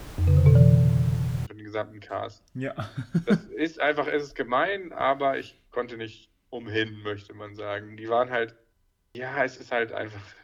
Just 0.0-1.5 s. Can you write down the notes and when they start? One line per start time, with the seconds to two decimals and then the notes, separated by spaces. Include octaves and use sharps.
0.18 F2
0.27 C#3
0.37 D3
0.46 B2
0.55 E3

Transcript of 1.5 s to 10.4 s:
für den gesamten Cast. Ja. das ist einfach, es ist gemein, aber ich konnte nicht umhin, möchte man sagen. Die waren halt, ja, es ist halt einfach